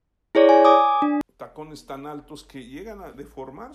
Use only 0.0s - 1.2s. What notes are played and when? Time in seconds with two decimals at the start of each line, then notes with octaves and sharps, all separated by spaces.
0.35 E4 G#4 C#5 D5
0.49 G#5
0.65 G#5 D6 D#6
1.02 D4